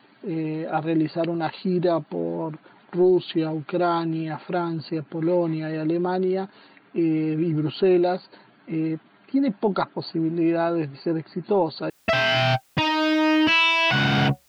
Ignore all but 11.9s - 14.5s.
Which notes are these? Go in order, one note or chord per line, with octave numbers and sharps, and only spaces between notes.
E5 G5
D#4
E4
C#2 F#5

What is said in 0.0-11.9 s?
eh, a realizar una gira por Rusia, Ucrania, Francia, Polonia y Alemania eh, y Bruselas, eh, tiene pocas posibilidades de ser exitosa.